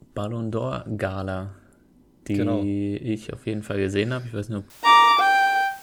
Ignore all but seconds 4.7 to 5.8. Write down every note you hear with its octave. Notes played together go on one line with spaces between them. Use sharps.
A#5 D6
G5